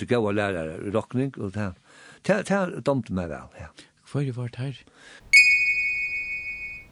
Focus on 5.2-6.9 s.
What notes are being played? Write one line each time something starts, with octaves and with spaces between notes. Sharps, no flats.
C#7 D#7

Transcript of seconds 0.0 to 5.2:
til gode lærere rockning, og det er domte meg vel, ja. Hvor er det vært her?